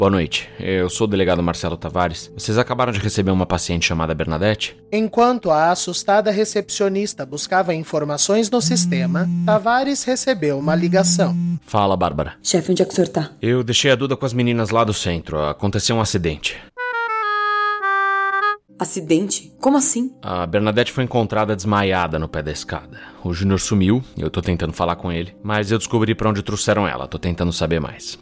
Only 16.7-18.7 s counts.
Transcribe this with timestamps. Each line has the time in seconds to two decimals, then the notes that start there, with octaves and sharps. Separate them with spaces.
16.78 B4
16.93 A#4
17.08 A4
17.22 G#4
17.82 G4
18.32 G4
18.41 G#4